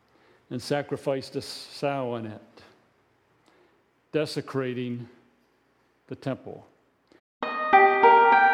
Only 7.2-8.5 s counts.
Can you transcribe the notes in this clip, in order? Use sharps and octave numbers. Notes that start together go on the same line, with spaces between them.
D#5
G4
A#4
G5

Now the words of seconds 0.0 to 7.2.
and sacrificed a sow in it desecrating the temple.